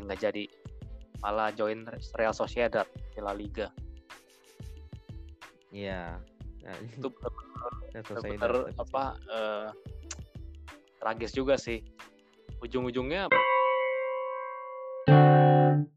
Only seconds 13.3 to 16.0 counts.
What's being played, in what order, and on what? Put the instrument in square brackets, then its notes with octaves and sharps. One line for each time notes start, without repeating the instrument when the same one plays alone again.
[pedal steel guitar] C5 C#5 B5
[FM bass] D3 [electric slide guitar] C4 D4 F#4